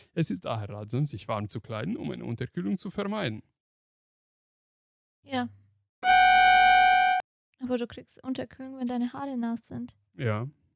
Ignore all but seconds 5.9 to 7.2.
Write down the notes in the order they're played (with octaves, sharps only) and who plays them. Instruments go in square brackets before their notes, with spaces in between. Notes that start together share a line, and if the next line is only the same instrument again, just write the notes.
[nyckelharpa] F#5 G5